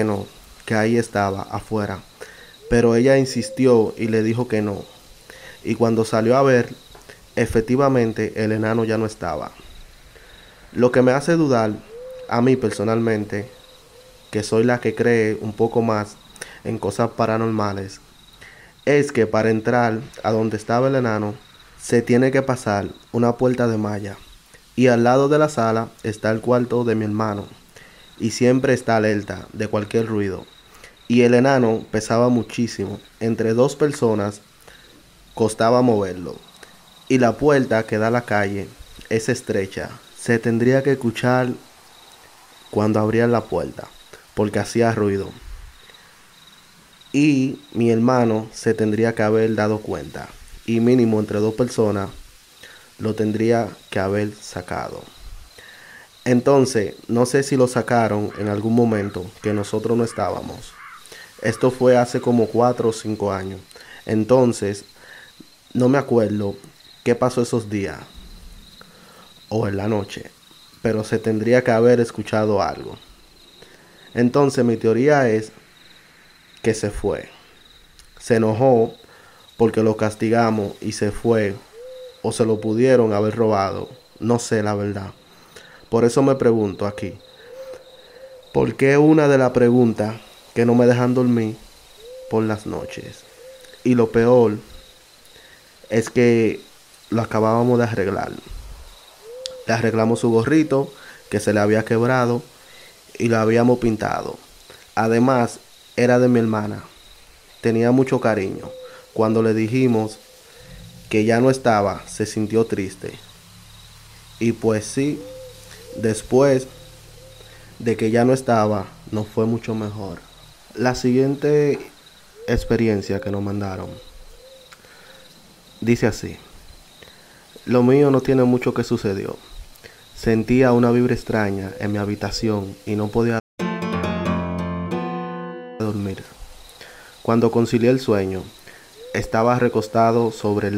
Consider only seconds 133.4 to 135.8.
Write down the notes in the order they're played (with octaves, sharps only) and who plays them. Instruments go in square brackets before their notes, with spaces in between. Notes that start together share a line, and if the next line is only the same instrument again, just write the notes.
[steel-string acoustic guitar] F3 A3
A3
F2
G#3
F2 A3
F3
F3 B3